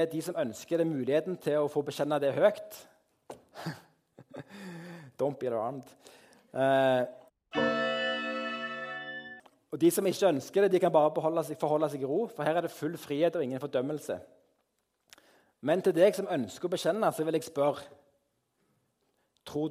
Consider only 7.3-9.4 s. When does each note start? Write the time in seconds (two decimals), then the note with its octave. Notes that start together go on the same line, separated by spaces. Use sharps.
7.55 D3 A#3 F#4 C5 E5 A6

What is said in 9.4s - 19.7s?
og De som ikke ønsker det, de kan bare seg, forholde seg i ro, for her er det full frihet og ingen fordømmelse. Men til deg som ønsker å bekjenne, så vil jeg spørre Tror